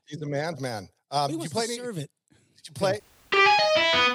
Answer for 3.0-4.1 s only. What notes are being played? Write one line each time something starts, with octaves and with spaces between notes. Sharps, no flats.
G4
G#5
D#5
E4
B3